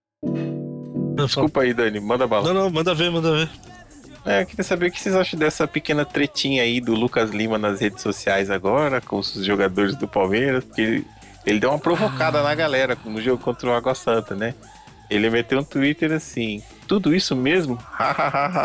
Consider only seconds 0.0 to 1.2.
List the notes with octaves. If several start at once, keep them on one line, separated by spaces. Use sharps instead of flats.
D3 F#3 B3 E4
D3 F#3 B3 E4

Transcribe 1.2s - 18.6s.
Não, Desculpa só... aí, Dani, manda bala. Não, não, manda ver, manda ver. É, eu queria saber o que vocês acham dessa pequena tretinha aí do Lucas Lima nas redes sociais agora, com os jogadores do Palmeiras, porque ele, ele deu uma provocada ah. na galera no jogo contra o Água Santa, né? Ele meteu um Twitter assim, tudo isso mesmo?